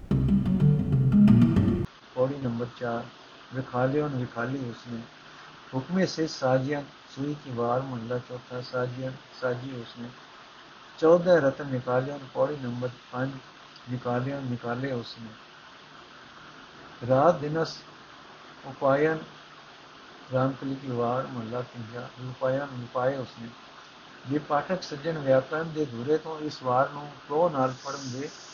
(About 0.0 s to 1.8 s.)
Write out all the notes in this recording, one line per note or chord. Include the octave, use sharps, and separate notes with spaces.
C2
G3
F#3
D3
F2
C3
G#3
A#1
E3
F#2
F4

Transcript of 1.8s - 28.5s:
پوڑی نمبر چار۔ وکھالین وکھالی اس نے۔ حکم سے ساجین سوئی کی وار، محلہ چوتھا ساجین ساجی اس نے۔ چودہ رتن نکالین پوڑی نمبر پانچ نکالین نکالے اس نے۔ رات دنس اپائن ਰਾਮਕਲੀ ਕੀ ਵਾਰ ਮਹਲਾ ਤੀਜਾ ਉਪਾਇਆ ਉਪਾਏ ਉਸਨੇ। ਜੇ ਪਾਠਕ ਸੱਜਣ ਵਿਆਕਰਣ ਦੇ ਧੂਰੇ ਤੋਂ ਇਸ ਵਾਰ ਨੂੰ ਪ੍ਰੋ ਨਾਲ ਪੜਨਗੇ